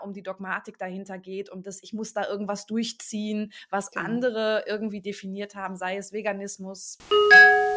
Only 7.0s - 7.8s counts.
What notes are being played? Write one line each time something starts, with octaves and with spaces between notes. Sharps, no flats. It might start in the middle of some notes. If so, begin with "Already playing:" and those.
G#4
F#5 G#6
G#4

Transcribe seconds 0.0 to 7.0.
um die Dogmatik dahinter geht, um das, ich muss da irgendwas durchziehen, was genau. andere irgendwie definiert haben, sei es vegan Veganismus,